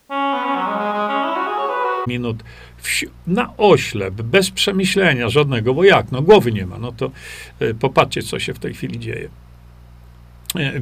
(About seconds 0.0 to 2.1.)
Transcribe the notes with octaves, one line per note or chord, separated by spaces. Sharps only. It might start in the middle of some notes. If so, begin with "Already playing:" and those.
C#4
B3
C#4
F#3
G#3
G#3
G#3
C#4
E4
F#4
G#4
C#5
B4
F#4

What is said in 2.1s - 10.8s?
minut na oślep, bez przemyślenia żadnego, bo jak, no głowy nie ma, no to y, popatrzcie, co się w tej chwili dzieje. E,